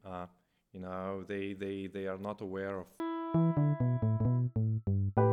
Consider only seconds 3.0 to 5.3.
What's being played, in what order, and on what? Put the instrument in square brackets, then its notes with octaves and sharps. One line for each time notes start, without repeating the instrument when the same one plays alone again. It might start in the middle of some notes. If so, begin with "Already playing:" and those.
Already playing: [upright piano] E4
[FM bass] E3
D3
B2
A2
A2
B2
A2
G2
[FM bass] A2 [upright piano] G4 B4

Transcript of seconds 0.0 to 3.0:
Uh, you know, they they they are not aware of.